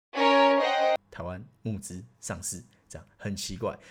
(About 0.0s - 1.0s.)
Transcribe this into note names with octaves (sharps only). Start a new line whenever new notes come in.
C#4 A#4 C#5
C5 D#5 F#5 G5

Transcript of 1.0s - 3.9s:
台湾募资上市，这样很奇怪。